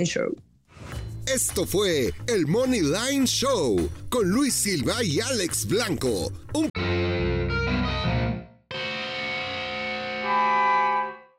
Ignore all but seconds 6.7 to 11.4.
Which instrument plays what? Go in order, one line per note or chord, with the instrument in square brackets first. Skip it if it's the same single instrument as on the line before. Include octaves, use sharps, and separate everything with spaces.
[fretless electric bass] F#2 [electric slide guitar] C4 F4 A4
[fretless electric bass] C2 F#2
[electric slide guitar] A#4
G3 A#3 B3
A4 D#5
[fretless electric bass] C2 A#2 G#3 [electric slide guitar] F3 A#3
[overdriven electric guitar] F#4 C5
[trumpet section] G4 G#5 B5